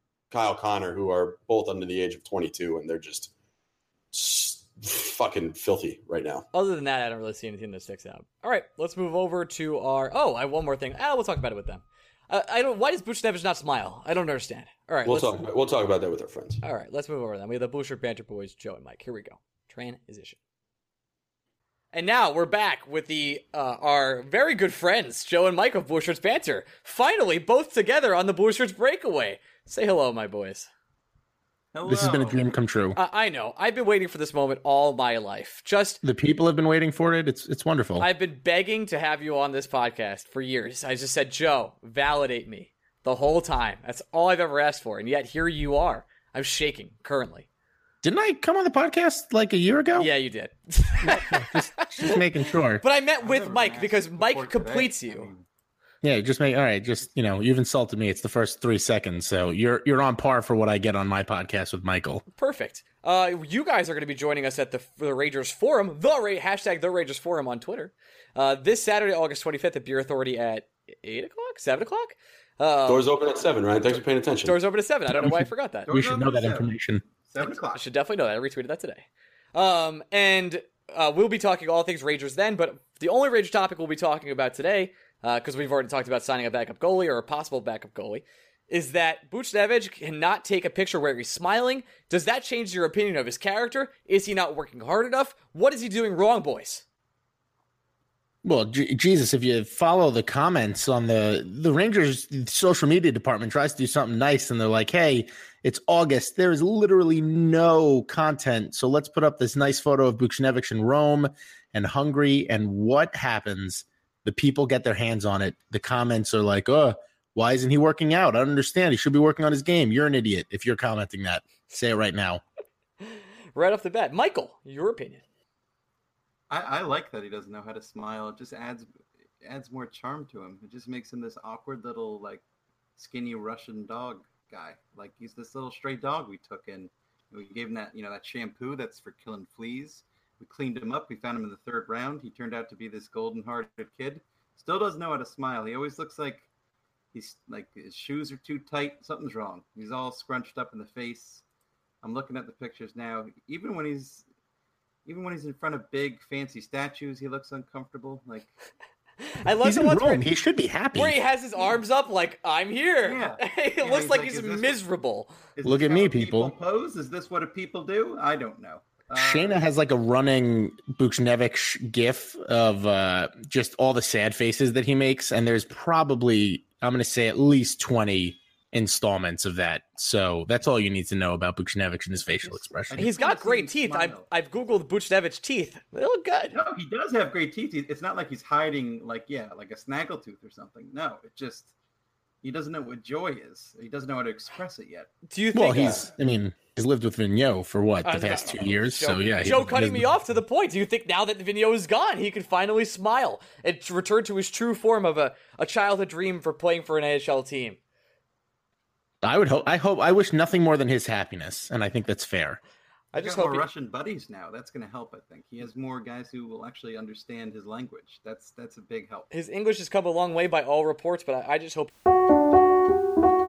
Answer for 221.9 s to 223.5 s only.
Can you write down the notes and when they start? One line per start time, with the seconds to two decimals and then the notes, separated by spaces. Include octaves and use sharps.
222.06 F#4
222.29 D4
222.53 F#4
222.88 G4
223.17 E4
223.23 F#4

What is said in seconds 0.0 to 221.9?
Kyle Connor, who are both under the age of 22, and they're just fucking filthy right now. Other than that, I don't really see anything that sticks out. All right, let's move over to our. Oh, I have one more thing. Ah, we'll talk about it with them. Uh, I don't. Why does Buchnevich not smile? I don't understand. All right, We'll talk. About, we'll talk about that with our friends. All right, let's move over then. We have the Shirt Banter Boys, Joe and Mike. Here we go. Transition. And now we're back with the uh, our very good friends, Joe and Mike of Blue Shirts Banter. Finally, both together on the Blue Shirts Breakaway. Say hello, my boys. Hello. This has been a dream come true. Uh, I know. I've been waiting for this moment all my life. Just the people have been waiting for it. It's it's wonderful. I've been begging to have you on this podcast for years. I just said, Joe, validate me the whole time. That's all I've ever asked for. And yet here you are. I'm shaking currently. Didn't I come on the podcast like a year ago? Yeah, you did. Just making sure. but I met with Mike because Mike before today. completes I you. mean, Yeah, just make all right. Just you know, you've insulted me. It's the first three seconds, so you're you're on par for what I get on my podcast with Michael. Perfect. Uh, you guys are going to be joining us at the the Ragers Forum, the Ra- hashtag the Ragers Forum on Twitter, uh, this Saturday, August 25th at Beer Authority at eight o'clock, seven o'clock. Uh, Doors open at seven, Ryan. Thanks for paying attention. doors open at seven. I don't know why I forgot that. We should know that seven. information. Seven o'clock. I o'clock. should definitely know that. I retweeted that today. Um, and uh, we'll be talking all things Rangers then, but the only Ranger topic we'll be talking about today, Uh, because we've already talked about signing a backup goalie or a possible backup goalie, is that Buchnevich cannot take a picture where he's smiling. Does that change your opinion of his character? Is he not working hard enough? What is he doing wrong, boys? Well, J- Jesus, if you follow the comments on the the Rangers social media department tries to do something nice, and they're like, "Hey, it's August. There is literally no content, so let's put up this nice photo of Buchnevich in Rome and Hungary." And what happens? The people get their hands on it. The comments are like, "Oh, why isn't he working out? I don't understand. He should be working on his game." You're an idiot if you're commenting that. Say it right now. Right off the bat, Michael, your opinion. I, I like that he doesn't know how to smile. It just adds adds more charm to him. It just makes him this awkward little like skinny Russian dog guy. Like he's this little stray dog we took in. We gave him that you know that shampoo that's for killing fleas. We cleaned him up. We found him in the third round. He turned out to be this golden-hearted kid. Still doesn't know how to smile. He always looks like he's like his shoes are too tight. Something's wrong. He's all scrunched up in the face. I'm looking at the pictures now. Even when he's even when he's in front of big fancy statues, he looks uncomfortable. Like I love He's the in ones where, Rome. He should be happy. where he has his arms up like, I'm here. Yeah. it Yeah, looks he's like, like, he's miserable. is Look at me, a people. Pose? Is this what a people do? I don't know. Uh, Shayna has like a running Buchnevich gif of uh, just all the sad faces that he makes, and there's probably I'm going to say at least twenty installments of that. So that's all you need to know about Buchnevich and his facial expression. He's got great teeth. I've. I've Googled Buchnevich teeth. They look good. No, he does have great teeth. It's not like he's hiding, like yeah, like a snaggletooth or something. No, it just he doesn't know what joy is. He doesn't know how to express it yet. Do you think? Well, he's I mean he's lived with Vigneault for what the was past gonna- two years. Joe, so yeah, Joe he cutting me off to the point. Do you think now that Vigneault is gone, he can finally smile and return to his true form of a, a childhood dream for playing for an AHL team? I would hope. I hope. I wish nothing more than his happiness, and I think that's fair. I just got hope more he- Russian buddies now. That's going to help. I think he has more guys who will actually understand his language. That's that's a big help. his English has come a long way by all reports, but I, I just hope